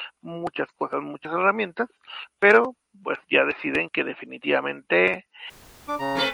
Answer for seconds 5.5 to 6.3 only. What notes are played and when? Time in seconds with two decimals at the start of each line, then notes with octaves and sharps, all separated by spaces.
5.88 D4 D6
5.99 C#3 A#5
6.15 A3 C4 B4